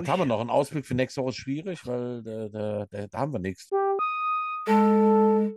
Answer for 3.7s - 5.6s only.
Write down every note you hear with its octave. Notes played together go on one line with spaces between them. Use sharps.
G4
D#6
G#3 A4